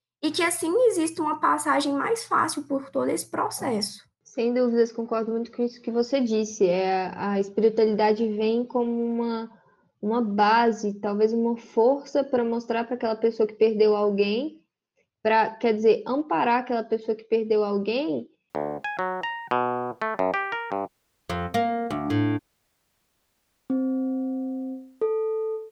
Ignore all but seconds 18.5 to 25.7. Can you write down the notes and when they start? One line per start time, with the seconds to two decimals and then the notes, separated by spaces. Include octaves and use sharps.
18.55 D2
18.84 G#5
18.99 F#3
19.23 A#5
19.51 B2
20.02 A3
20.19 F#2
20.34 G4
20.52 A#4
20.72 G2
21.30 F2
21.54 A#3
21.90 D2
22.10 A2
23.70 C4
25.01 A4